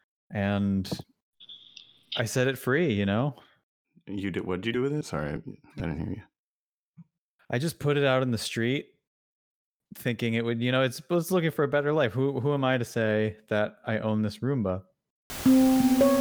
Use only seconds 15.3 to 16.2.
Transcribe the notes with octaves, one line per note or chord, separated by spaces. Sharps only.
C4
B3
C#5